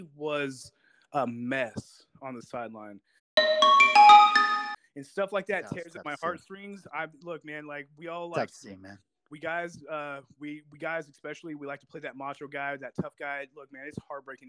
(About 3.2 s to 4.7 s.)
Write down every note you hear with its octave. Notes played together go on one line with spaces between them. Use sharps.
D#5
C#6
D7
G#5
D#6
A6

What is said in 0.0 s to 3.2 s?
was a mess on the sideline.